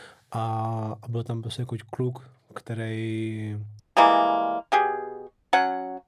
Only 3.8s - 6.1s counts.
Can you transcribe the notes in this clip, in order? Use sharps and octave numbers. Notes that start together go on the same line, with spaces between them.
E3 G3 G#3 A#3
B2 G4 G#4
F#3 C#4 F#5